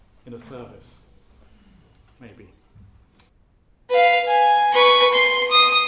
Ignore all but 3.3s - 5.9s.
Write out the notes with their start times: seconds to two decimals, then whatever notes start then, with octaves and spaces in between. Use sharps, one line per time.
3.90 B4 F5
4.27 G#5
4.73 B4 C#6
5.12 C6
5.51 D#6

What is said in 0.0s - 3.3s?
in a service. Maybe.